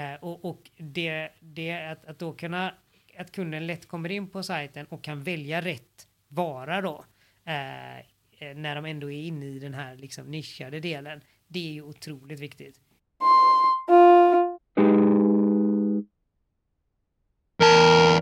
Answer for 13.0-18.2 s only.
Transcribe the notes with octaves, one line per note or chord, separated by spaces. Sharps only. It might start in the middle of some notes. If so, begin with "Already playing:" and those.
C6
F4
G#3 D#4 G4 G#4 B4
E2 A#4 A5